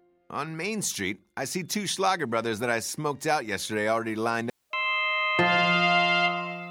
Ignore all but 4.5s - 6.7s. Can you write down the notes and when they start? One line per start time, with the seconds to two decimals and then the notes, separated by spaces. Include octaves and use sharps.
4.73 D#5 C6 E6
5.39 F3 F5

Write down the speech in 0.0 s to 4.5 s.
On Main Street, I see two Schlager brothers that I smoked out yesterday already lined